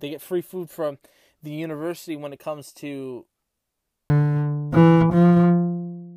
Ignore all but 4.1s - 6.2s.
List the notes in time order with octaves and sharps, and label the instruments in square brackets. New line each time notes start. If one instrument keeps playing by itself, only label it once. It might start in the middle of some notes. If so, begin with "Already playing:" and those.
Already playing: [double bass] D3
E3
F3